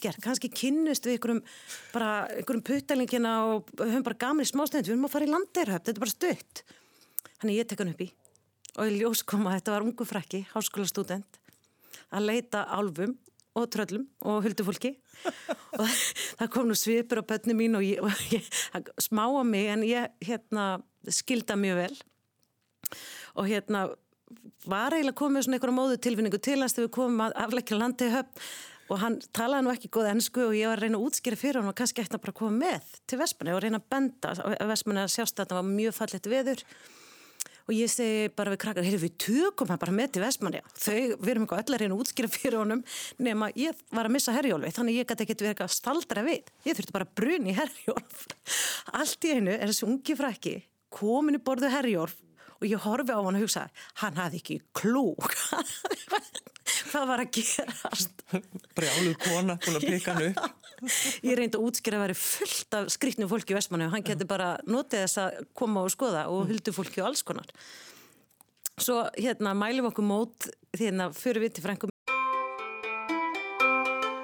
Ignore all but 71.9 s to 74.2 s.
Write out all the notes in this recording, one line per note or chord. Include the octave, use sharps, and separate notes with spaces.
C4 C5
G4
A3
A3
E4
G4
C4
C4
A4